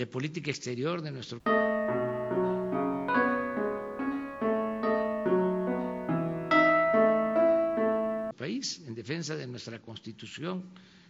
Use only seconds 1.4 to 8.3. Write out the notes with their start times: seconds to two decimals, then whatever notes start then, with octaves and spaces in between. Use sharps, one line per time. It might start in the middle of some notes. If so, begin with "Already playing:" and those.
1.46 A3 D#5
1.88 B2
2.31 F#3
2.72 C#3
3.08 B4
3.14 B3 C#5
3.57 G#3
3.99 C#4
4.41 A3
4.83 A3 D#5
5.26 F#3
5.67 B3
6.09 E3
6.51 D#4 E5
6.93 A3
7.36 E4
7.77 A3